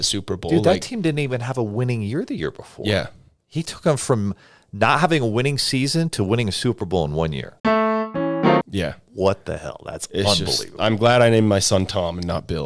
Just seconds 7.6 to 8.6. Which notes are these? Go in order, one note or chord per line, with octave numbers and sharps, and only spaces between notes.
A3 E5
E3 C#4
D#3 F#3 A3 C4 D#4 F4